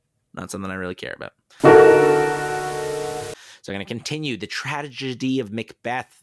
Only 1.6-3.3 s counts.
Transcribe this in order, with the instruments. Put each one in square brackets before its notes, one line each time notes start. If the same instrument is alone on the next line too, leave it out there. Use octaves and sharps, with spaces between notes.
[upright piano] D3 D#4 F#4 A4 A#4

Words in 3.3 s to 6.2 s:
So I'm going to continue. The Tragedy of Macbeth.